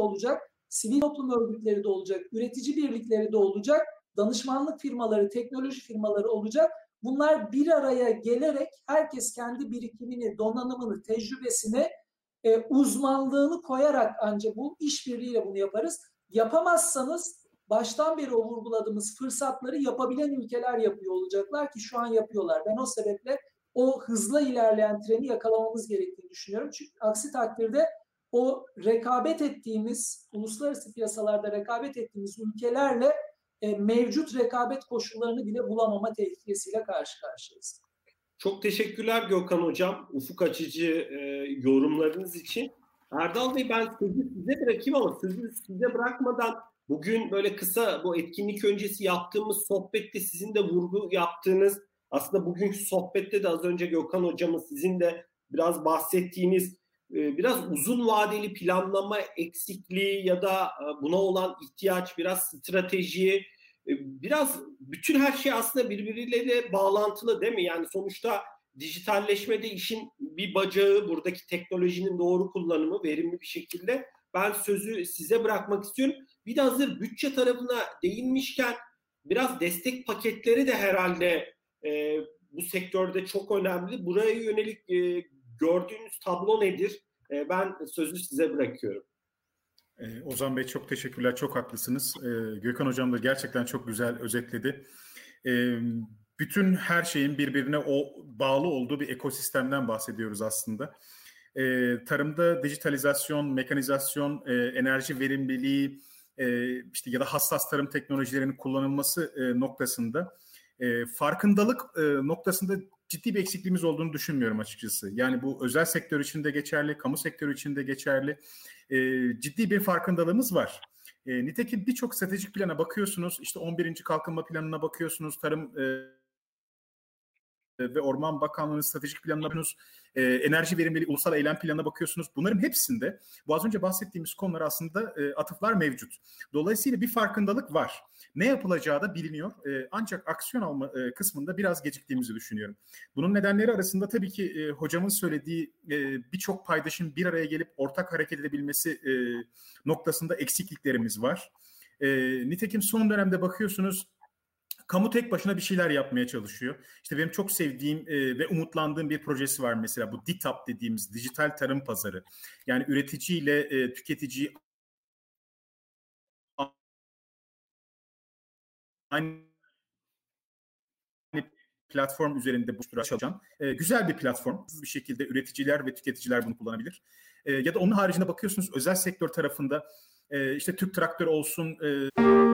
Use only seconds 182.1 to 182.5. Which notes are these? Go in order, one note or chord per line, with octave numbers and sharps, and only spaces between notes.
A#3 G4